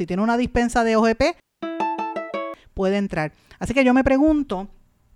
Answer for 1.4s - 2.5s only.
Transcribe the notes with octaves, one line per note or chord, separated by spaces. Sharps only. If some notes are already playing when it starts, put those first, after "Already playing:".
E4
A5
A4 A5
E5
E4 C#5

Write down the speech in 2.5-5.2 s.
puede entrar. Así que yo me pregunto,